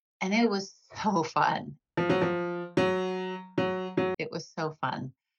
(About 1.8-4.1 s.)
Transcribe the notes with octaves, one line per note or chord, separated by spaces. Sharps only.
F3
F#3
F3
F#3
F#3
F#3